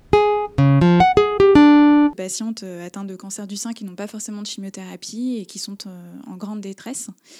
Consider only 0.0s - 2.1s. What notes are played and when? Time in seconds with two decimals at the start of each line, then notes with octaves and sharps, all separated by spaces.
0.13 G#4
0.58 C#3
0.81 F3
1.00 F#5
1.17 G#4
1.40 G4
1.55 D4